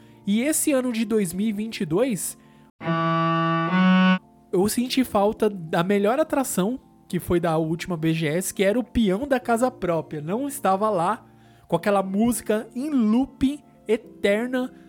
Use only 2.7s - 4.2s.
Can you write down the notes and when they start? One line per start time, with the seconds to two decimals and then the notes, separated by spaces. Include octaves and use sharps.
2.82 E3
3.70 F#3